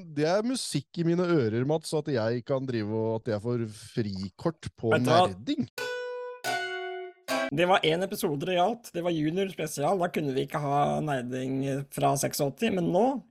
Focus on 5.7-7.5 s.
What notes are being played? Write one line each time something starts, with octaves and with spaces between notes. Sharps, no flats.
B4
F#4 F5 F#5
C4 C#4 E4 G5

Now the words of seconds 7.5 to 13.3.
Det var én episode det gjaldt, det var junior spesial. Da kunne vi ikke ha nerding fra 86, men nå